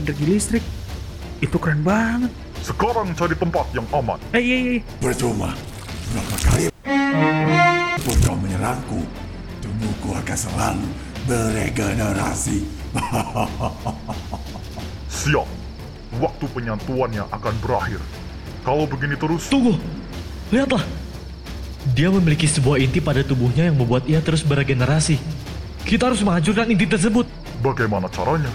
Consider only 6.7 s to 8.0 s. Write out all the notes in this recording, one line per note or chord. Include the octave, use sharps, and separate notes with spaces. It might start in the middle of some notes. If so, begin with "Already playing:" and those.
C#4
D#3
F4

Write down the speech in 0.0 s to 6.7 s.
energi listrik. Itu keren banget. Sekarang cari tempat yang aman. Eh, iya, iya. Percuma. Berapa kali